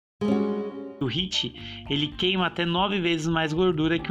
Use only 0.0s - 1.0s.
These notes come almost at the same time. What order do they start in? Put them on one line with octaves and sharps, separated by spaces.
G#3 G3 C#4 F#4